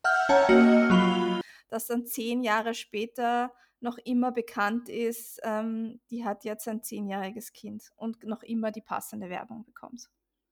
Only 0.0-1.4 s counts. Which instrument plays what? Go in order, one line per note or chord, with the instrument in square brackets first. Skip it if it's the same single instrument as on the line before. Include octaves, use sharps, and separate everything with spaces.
[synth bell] E5 F#5 E6 F6 G6
C#4 C#5 F#5 G5 A5 A#5
A#3 F#4 D#5 E6 F6 C#7
F#3 F4 B5 F7 G7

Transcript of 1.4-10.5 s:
dass dann zehn Jahre später noch immer bekannt ist, ähm, die hat jetzt ein zehnjähriges Kind und noch immer die passende Werbung bekommt.